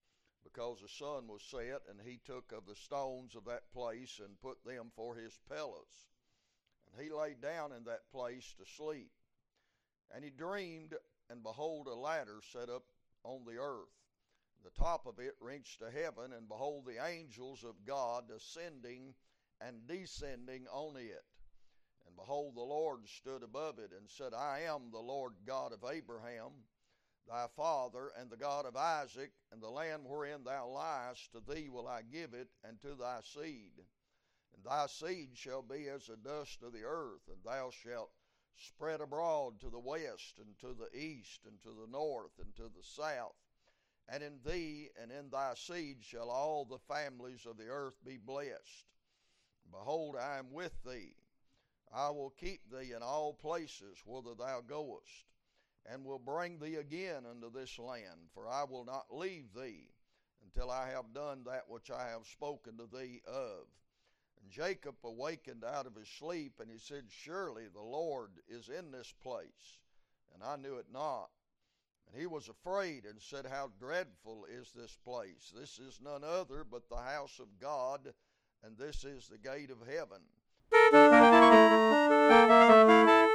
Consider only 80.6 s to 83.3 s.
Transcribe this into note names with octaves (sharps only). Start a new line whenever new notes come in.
A4 A#4
D4 A4
A#3 A#4
G5
E4 A5
C#6
A3 A#5
A3
D4
A4
A#3 G5
A#3 E5
F5
A3 E5
E4 F5
A4 A5